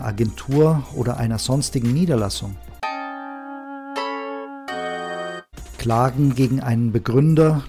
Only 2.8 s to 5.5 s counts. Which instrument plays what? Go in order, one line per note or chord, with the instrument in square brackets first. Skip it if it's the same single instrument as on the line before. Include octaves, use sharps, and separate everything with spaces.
[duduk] C#4 [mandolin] D#4 G5 A5
[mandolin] A4 C#5 B5
[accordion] F2 D#5 G6 [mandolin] F#4